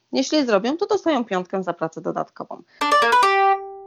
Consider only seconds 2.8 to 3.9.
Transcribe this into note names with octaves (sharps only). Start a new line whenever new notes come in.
D4
D5
A#3
B4
G4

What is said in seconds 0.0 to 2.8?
Jeśli zrobią, to dostają piątkę za pracę dodatkową.